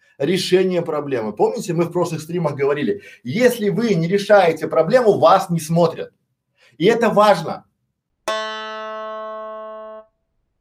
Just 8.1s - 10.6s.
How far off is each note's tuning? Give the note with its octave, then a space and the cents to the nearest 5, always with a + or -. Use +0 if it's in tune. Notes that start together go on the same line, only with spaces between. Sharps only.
A3 -20